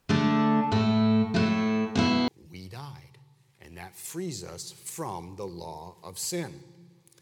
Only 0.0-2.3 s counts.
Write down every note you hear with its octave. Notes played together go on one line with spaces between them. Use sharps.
D3 A3 D4
A2 A3 E4
A2 A3 E4
B2 B3 E4